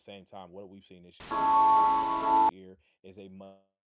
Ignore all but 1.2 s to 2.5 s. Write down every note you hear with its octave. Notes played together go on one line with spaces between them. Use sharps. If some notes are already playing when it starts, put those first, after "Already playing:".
G#3 C#4 E4 A5
C#6
G#3 C#4 E4 B5
C#6
B5
A3 C#4 E4 A5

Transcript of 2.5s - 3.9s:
year is a much,